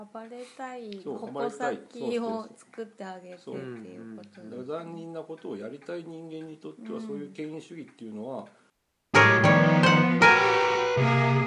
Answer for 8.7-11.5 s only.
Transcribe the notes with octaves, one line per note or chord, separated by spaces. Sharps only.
B1 A2 F#3 G#3 G4 G#4 A#4 C#5
D#3 F3 G3 B3 C#5
C5 F#5
F#4 G4 A#4 B4 G#5 A#5
C3 A#3 G#4